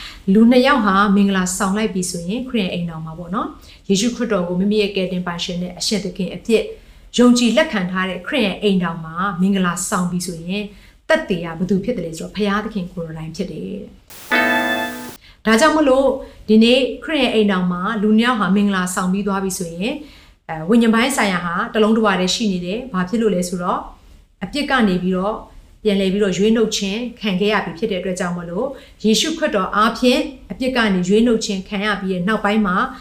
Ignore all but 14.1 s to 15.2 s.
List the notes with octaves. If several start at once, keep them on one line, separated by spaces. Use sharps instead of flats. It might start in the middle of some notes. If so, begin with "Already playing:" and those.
A2 B3 D#4 A4 F5 A5